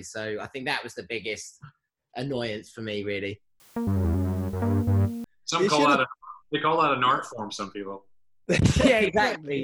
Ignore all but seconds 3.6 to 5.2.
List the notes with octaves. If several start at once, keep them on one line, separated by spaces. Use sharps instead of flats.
A#3
G2 G3
F#2
E2
F#2
F#2
G2 A#3
G2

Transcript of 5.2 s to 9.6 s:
Some call that a, they call that an art form. Some people. yeah, exactly.